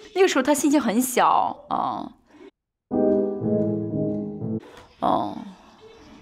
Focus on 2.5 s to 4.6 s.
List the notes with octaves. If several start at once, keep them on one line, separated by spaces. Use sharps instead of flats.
G#3 B3 D#4 G4
A2 E3 G#3
D#3 G#3 C#4
A2 E3